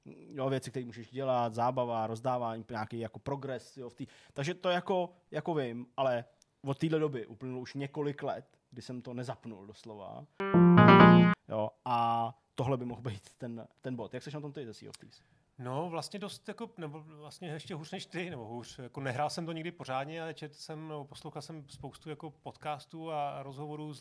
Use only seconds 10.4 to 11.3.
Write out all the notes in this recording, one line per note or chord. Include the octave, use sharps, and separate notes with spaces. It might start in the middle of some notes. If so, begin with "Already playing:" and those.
Already playing: G3
F3
A#2 G#3
G3
F3 G#3